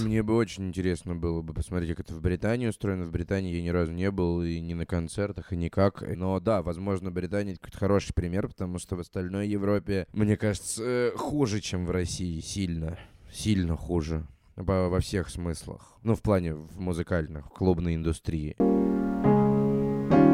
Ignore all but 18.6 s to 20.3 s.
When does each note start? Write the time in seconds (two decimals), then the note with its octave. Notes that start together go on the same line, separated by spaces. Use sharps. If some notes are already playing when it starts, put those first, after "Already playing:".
Already playing: G3 A#3 C#4 F4 A#4
19.24 C#3 G#3 C#4 G#4
20.10 D#3 G3 C#4 F4